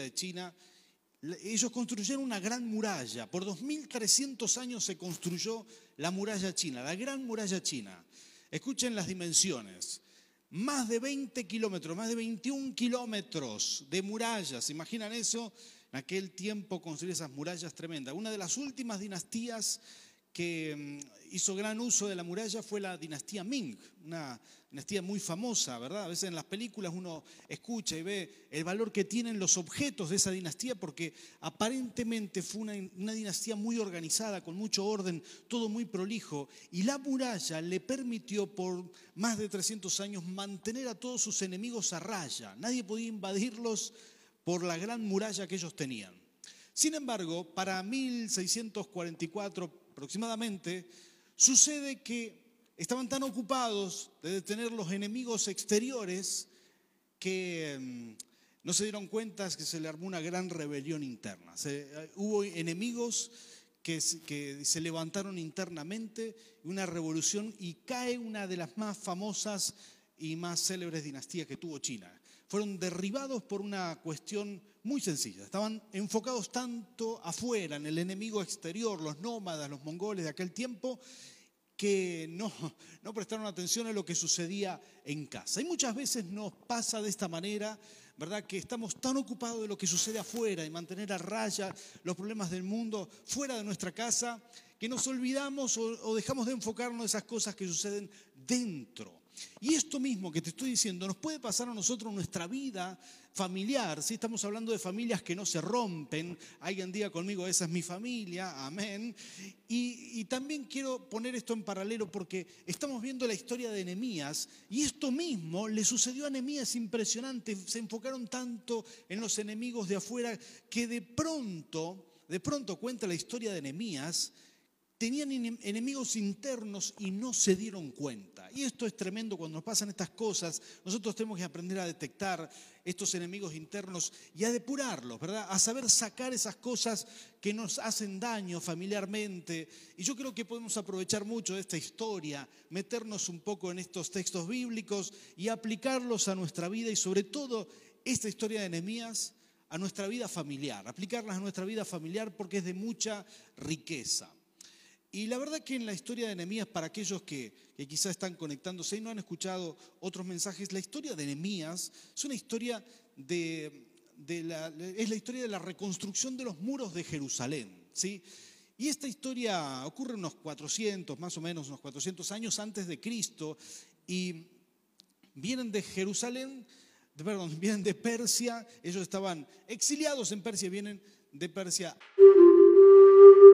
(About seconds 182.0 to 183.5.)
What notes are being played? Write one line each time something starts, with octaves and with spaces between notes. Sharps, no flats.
G4
F4
G4
G4